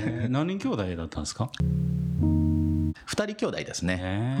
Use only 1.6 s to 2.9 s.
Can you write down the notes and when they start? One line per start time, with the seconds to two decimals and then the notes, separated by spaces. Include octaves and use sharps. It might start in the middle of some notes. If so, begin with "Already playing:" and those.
Already playing: D#2 C#3 F3
2.19 F2 D#3 A#3 D#4